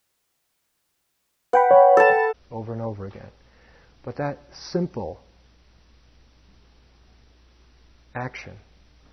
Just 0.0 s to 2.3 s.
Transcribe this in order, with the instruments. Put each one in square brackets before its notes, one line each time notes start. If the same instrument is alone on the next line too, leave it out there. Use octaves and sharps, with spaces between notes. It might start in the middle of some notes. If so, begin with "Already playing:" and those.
[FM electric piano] B4 G5 B5 [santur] F#5
[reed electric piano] C#5
[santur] A4 A5